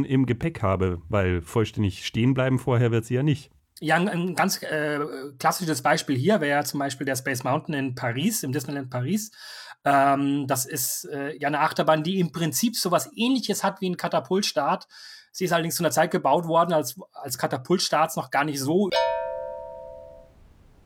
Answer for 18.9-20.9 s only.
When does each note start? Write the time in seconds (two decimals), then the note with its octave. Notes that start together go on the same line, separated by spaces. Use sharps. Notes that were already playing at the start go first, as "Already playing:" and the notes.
18.92 C5 D5 E5 A#5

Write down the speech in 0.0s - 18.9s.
im Gepäck habe, weil vollständig stehen bleiben vorher wird sie ja nicht. Ja, ein, ein ganz äh, klassisches Beispiel hier wäre ja zum Beispiel der Space Mountain in Paris, im Disneyland Paris. Ähm, das ist äh, ja eine Achterbahn, die im Prinzip sowas ähnliches hat wie ein Katapultstart. Sie ist allerdings zu einer Zeit gebaut worden, als, als Katapultstarts noch gar nicht so